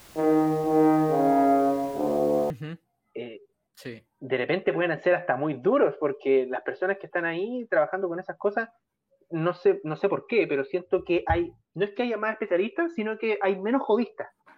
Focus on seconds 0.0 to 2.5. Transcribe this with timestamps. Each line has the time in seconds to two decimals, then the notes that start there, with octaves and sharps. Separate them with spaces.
0.16 D#3
0.66 D#3
1.11 C#3
1.94 D2